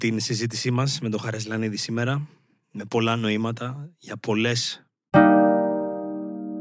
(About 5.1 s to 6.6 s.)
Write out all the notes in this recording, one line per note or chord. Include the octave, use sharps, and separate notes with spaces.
G3 A#3 D#4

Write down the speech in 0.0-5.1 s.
την συζήτησή μας με τον Χαρεσλανίδη σήμερα. Με πολλά νοήματα για πολλές